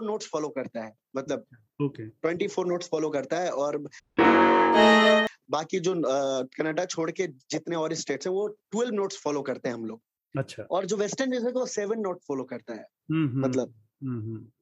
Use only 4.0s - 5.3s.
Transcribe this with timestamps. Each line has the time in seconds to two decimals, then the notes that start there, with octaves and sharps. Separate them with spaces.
4.19 F#2 C#3 F#3 E4 F#4 A#4
4.74 A3 G#4 D#5 A#6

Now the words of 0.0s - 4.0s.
नोट्स फॉलो करता है मतलब ट्वेंटी फोर नोट्स फॉलो करता है और